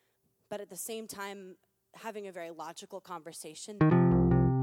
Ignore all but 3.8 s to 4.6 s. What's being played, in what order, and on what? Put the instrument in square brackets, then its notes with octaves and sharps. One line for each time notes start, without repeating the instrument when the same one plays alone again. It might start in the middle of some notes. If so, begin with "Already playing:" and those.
[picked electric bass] D#3
C3 F3
C2
C3